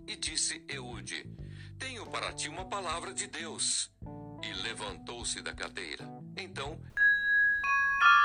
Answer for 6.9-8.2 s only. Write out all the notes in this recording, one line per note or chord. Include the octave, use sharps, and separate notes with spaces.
G#6
C#6 D#7
D6 E6 F6 A6 D#7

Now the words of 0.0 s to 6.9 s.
e disse Eude: Tenho para ti uma palavra de Deus. E levantou-se da cadeira. Então